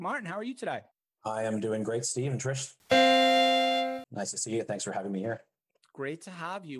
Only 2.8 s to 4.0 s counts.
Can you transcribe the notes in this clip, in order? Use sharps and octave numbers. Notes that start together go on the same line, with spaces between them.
C4 F5